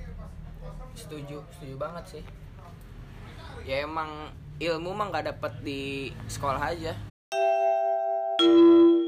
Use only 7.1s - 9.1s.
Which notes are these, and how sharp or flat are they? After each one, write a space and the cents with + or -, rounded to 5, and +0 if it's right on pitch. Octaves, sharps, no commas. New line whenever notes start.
G4 +0 E5 +30 G5 +0
E4 +40 A#4 +0 D5 +0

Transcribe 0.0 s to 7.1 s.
Setuju, setuju banget sih. Ya emang ilmu mah nggak dapet di sekolah aja.